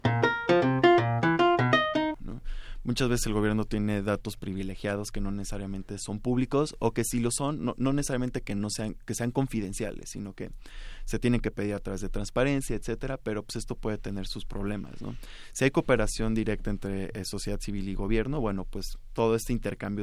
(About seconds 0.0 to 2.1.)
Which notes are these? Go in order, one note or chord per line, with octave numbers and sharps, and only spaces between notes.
A#2
A#4
F3
C3
F4
A#2
E3
F4
B2
D#5
D#4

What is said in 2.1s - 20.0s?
¿no? Muchas veces el gobierno tiene datos privilegiados que no necesariamente son públicos o que si lo son, no, no, necesariamente que no sean, que sean confidenciales, sino que se tienen que pedir a través de transparencia, etcétera, pero pues esto puede tener sus problemas, ¿no? Si hay cooperación directa entre eh, sociedad civil y gobierno, bueno, pues todo este intercambio